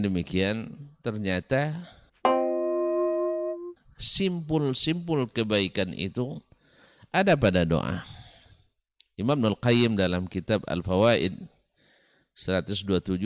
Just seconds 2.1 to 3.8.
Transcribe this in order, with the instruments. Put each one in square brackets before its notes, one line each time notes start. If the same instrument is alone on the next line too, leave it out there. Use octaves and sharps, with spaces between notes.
[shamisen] C4 [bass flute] F4 [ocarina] D#5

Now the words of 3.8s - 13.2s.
simpul-simpul kebaikan itu ada pada doa. Imam Nul Qayyim dalam kitab Al-Fawaid 127